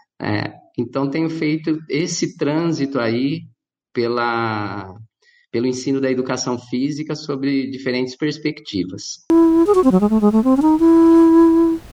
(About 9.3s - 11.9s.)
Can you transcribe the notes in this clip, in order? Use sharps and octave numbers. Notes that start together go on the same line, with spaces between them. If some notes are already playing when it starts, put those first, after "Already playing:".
Already playing: E4
G#4
F#4
C4
F#3
G#3
A3
G#3
A3
C4
C#4
D#4
E4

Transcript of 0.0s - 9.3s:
É, então, tenho feito esse trânsito aí pela, pelo ensino da educação física sobre diferentes perspectivas.